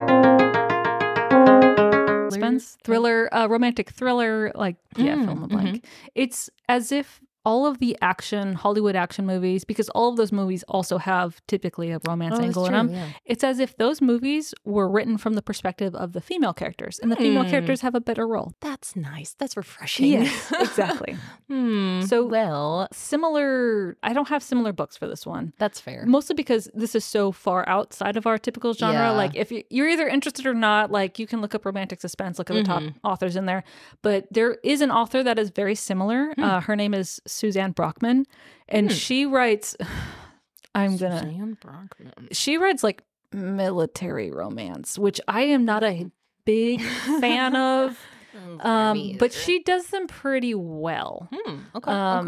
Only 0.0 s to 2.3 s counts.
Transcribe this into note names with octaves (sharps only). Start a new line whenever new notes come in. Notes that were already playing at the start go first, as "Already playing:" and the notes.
Already playing: A#2 C#4
C4 F4
A#3
G#4
A#3
F4
A#3
G#4
A#3
C4 C#4
G#3
G#4
G#3
C#4
G#3